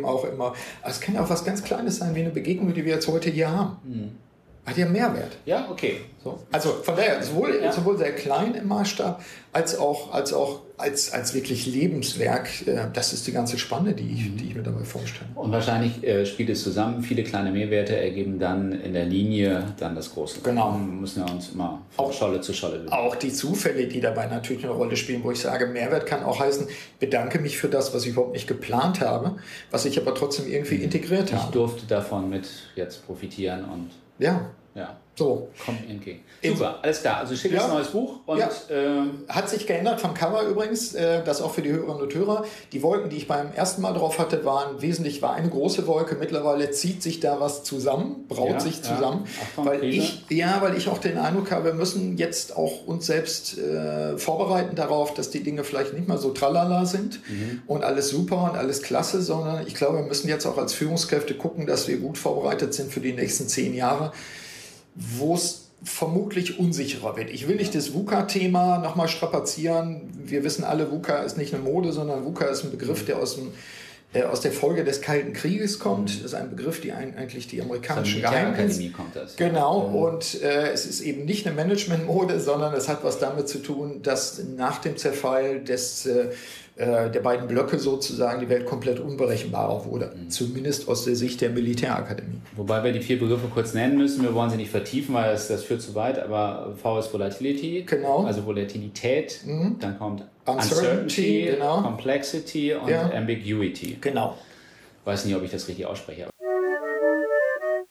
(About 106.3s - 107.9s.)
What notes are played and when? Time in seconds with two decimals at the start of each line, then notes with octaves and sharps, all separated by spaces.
106.40 F#4 D#5
106.61 D4 D5
106.80 A4 D#5
107.00 D#4 D5
107.20 A4
107.29 D5
107.40 C5
107.59 F#4 D#5